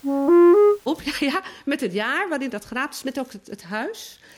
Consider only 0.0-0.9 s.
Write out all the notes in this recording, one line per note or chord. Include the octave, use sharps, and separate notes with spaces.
C#4
F4
G#4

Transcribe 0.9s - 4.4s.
Op. Ja, ja, met het jaar waarin dat geraapt is, met ook het, het huis.